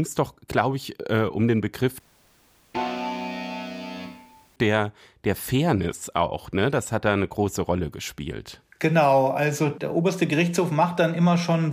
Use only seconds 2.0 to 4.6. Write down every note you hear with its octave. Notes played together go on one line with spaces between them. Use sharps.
F#2 B3 F4 F#4 D#5 F#5 A5